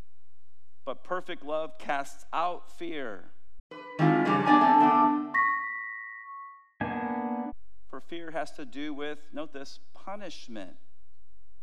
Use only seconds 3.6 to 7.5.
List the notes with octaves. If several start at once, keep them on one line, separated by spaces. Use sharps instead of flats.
B4
D#3 G#3 C4 E4 F4
G2 C#3 F3 G3
B3 D4 D5 G#5 A#5
A3 C4
D3 A3 B3
C#6 A#6 B6
A#3 B3 D4 G#5